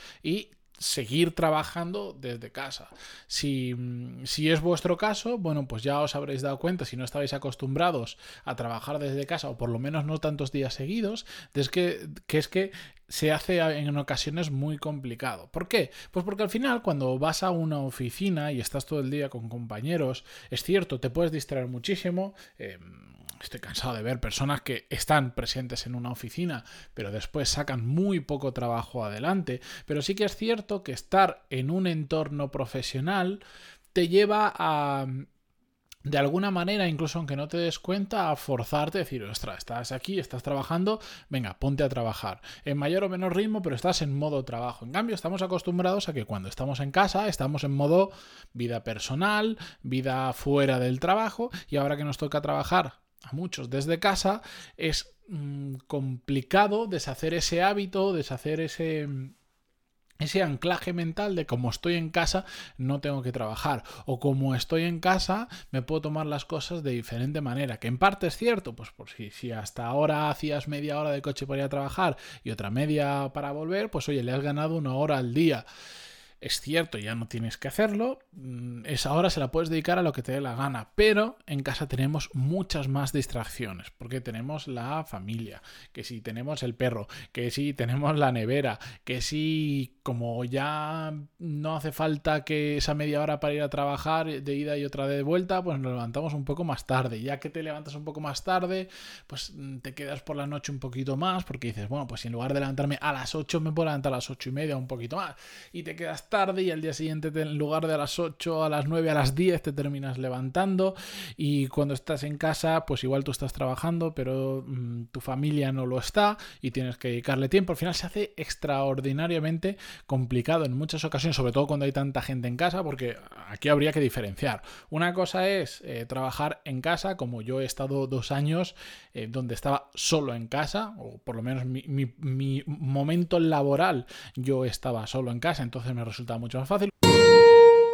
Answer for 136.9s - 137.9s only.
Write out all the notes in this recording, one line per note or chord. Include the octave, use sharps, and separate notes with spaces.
A#4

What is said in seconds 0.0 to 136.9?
y seguir trabajando desde casa. Si, si, es vuestro caso, bueno, pues ya os habréis dado cuenta, si no estabais acostumbrados a trabajar desde casa, o por lo menos no tantos días seguidos, es que, que es que se hace en ocasiones muy complicado. ¿Por qué? Pues porque al final cuando vas a una oficina y estás todo el día con compañeros, es cierto, te puedes distraer muchísimo. Em, estoy cansado de ver personas que están presentes en una oficina, pero después sacan muy poco trabajo adelante. Pero sí que es cierto que estar en un entorno profesional te lleva a de alguna manera, incluso aunque no te des cuenta, a forzarte a decir, ostras, estás aquí, estás trabajando, venga, ponte a trabajar. En mayor o menor ritmo, pero estás en modo trabajo. En cambio, estamos acostumbrados a que cuando estamos en casa, estamos en modo vida personal, vida fuera del trabajo, y ahora que nos toca trabajar a muchos desde casa, es mm, complicado deshacer ese hábito, deshacer ese ese anclaje mental de como estoy en casa no tengo que trabajar. O como estoy en casa me puedo tomar las cosas de diferente manera que en parte es cierto pues por si, si hasta ahora hacías media hora de coche para ir a trabajar y otra media para volver pues oye le has ganado una hora al día es cierto, ya no tienes que hacerlo, mm, esa hora se la puedes dedicar a lo que te dé la gana, pero en casa tenemos muchas más distracciones, porque tenemos la familia, que si tenemos el perro, que si tenemos la nevera, que si como ya no hace falta que esa media hora para ir a trabajar de ida y otra de vuelta, pues nos levantamos un poco más tarde, ya que te levantas un poco más tarde, pues mm, te quedas por la noche un poquito más, porque dices, bueno, pues en lugar de levantarme a las 8 me puedo levantar a las 8 y media un poquito más, y te quedas tarde y al día siguiente en lugar de a las 8, a las 9, a las 10 te terminas levantando y cuando estás en casa pues igual tú estás trabajando pero mm, tu familia no lo está y tienes que dedicarle tiempo. Al final se hace extraordinariamente complicado en muchas ocasiones, sobre todo cuando hay tanta gente en casa porque aquí habría que diferenciar. Una cosa es eh, trabajar en casa como yo he estado dos años eh, donde estaba solo en casa o por lo menos mi, mi momento laboral yo estaba solo en casa, entonces me resulta mucho más fácil.